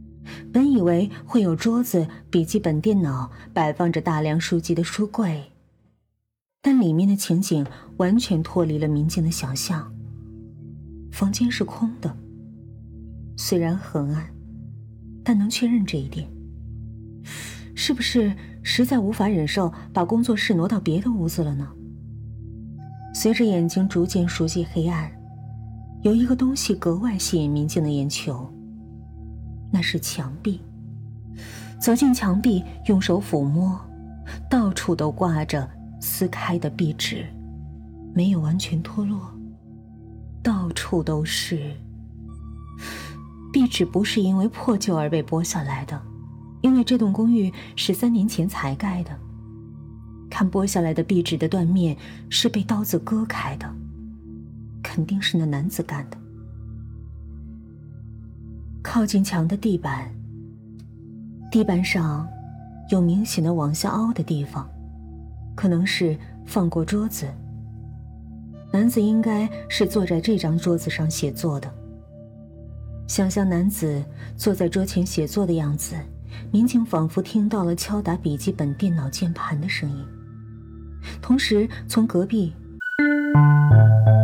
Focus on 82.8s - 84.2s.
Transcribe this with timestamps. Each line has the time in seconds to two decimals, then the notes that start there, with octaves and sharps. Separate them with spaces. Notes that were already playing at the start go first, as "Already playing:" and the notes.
Already playing: F#6
82.99 D4
83.35 D3
83.71 A2
84.07 A2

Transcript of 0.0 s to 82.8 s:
本以为会有桌子、笔记本电脑，摆放着大量书籍的书柜，但里面的情景完全脱离了民警的想象。房间是空的，虽然很暗，但能确认这一点。是不是实在无法忍受把工作室挪到别的屋子了呢？随着眼睛逐渐熟悉黑暗，有一个东西格外吸引民警的眼球。那是墙壁。走进墙壁，用手抚摸，到处都挂着撕开的壁纸，没有完全脱落，处都是。壁纸不是因为破旧而被剥下来的，因为这栋公寓是三年前才盖的。看剥下来的壁纸的断面是被刀子割开的，肯定是那男子干的。靠近墙的地板，地板上有明显的往下凹的地方，可能是放过桌子。男子应该是坐在这张桌子上写作的。想象男子坐在桌前写作的样子，民警仿佛听到了敲打笔记本电脑键盘的声音，同时从隔壁